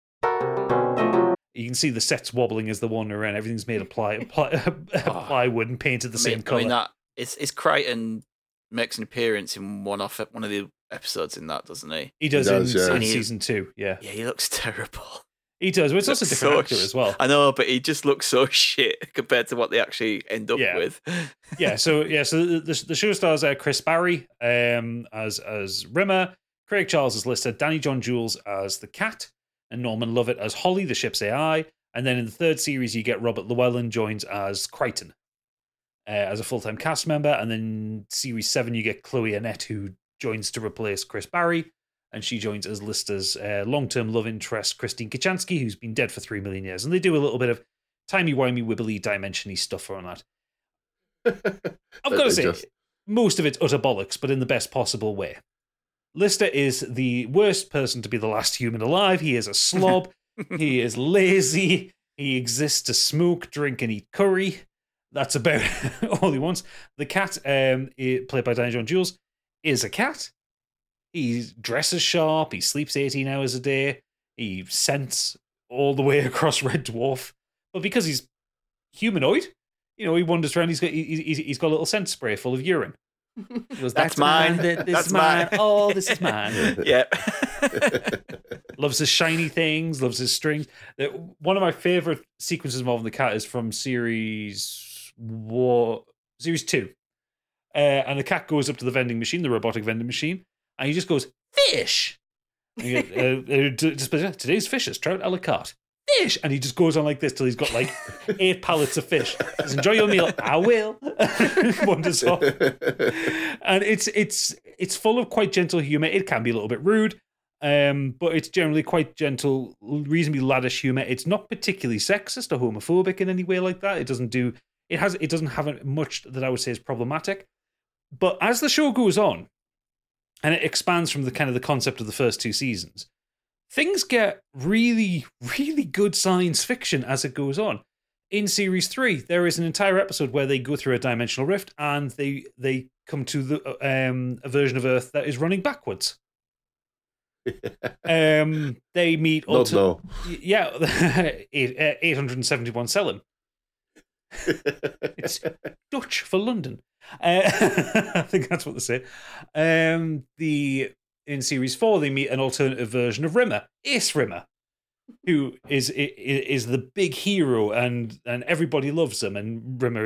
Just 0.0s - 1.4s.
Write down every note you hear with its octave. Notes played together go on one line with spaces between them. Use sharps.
E4 F#4 A4 A#4
C3
G3
B2 D3 C4 C#4
F3 A3 D#5 E5
C3 F3 F#3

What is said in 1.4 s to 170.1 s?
You can see the sets wobbling as the wander around. Everything's made of ply, ply, plywood and painted the I same mean, color. I mean that it's it's Kryten makes an appearance in one off one of the episodes in that, doesn't he? he does, He does, in, yeah. in he- season two. Yeah, Yeah, he looks terrible. he does. But it's also a different so actor sh- as well. I know, but he just looks so shit compared to what they actually end up Yeah. with. yeah. So yeah. So the, the, the show stars uh, Chris Barrie um, as as Rimmer, Craig Charles as Lister, Danny John Jules as the cat, and Norman Lovett as Holly, the ship's AI. And then in the third series, you get Robert Llewellyn joins as Kryten uh, as a full time cast member. And then series seven, you get Chloe Annett, who joins to replace Chris Barrie. And she joins as Lister's uh, long term love interest, Kristine Kochanski, who's been dead for three million years. And they do a little bit of timey wimey, wibbly, dimensiony stuff on that. I've got to say, just- most of it's utter bollocks, but in the best possible way. Lister is the worst person to be the last human alive. He is a slob. he is lazy. He exists to smoke, drink, and eat curry. That's about all he wants. The cat, um, played by Danny John Jules, is a cat. He dresses sharp. He sleeps 18 hours a day. He scents all the way across Red Dwarf. But because he's humanoid, you know, he wanders around. He's got he, he's, he's got a little scent spray full of urine. Goes, That's mine. This That's is mine. mine." Oh, this is mine. yep. loves his shiny things, loves his strings. One of my favorite sequences involving the cat is from series war, series two, uh, and the cat goes up to the vending machine, the robotic vending machine, and he just goes fish. Go, uh, uh, today's fish is trout a la carte. Fish, and he just goes on like this till he's got like eight pallets of fish. He says, Enjoy your meal. I will. Wanders off and it's it's it's full of quite gentle humor. It can be a little bit rude, um, but it's generally quite gentle, reasonably laddish humor. It's not particularly sexist or homophobic in any way like that. It doesn't do it has it doesn't have much that I would say is problematic. But as the show goes on, and it expands from the kind of the concept of the first two seasons, things get really really good science fiction as it goes on in series three, there is an entire episode where they go through a dimensional rift and they they come to the um, a version of Earth that is running backwards. um, they meet Not alter- no. yeah, uh, 871 Selim. It's Dutch for London. Uh, I think that's what they say. Um, the in series four, they meet an alternative version of Rimmer, Ace Rimmer, who is i- i- is the big hero, and and everybody loves him, and Rimmer